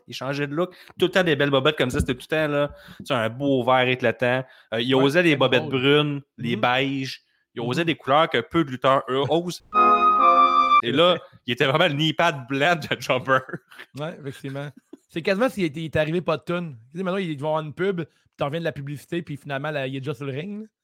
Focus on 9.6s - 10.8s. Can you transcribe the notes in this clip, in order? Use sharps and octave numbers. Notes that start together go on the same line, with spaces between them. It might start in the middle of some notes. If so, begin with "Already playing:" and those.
G#3 B3 F4 D#6
C4 F4 D6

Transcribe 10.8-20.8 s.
Et là, il était vraiment le knee-pad blanc de Jumper. Ouais, effectivement. c'est quasiment s'il était, arrivé pas de tonne. Tu sais, maintenant, il va avoir une pub, puis t'en reviens de la publicité, puis finalement, là, il est déjà sur le ring.